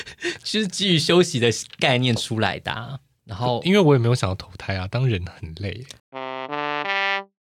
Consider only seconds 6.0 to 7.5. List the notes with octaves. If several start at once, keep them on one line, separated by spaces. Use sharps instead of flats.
C3
D3
G3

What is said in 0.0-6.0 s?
就是基于休息的概念出来的啊。然后，因为我也没有想要投胎啊，当人很累。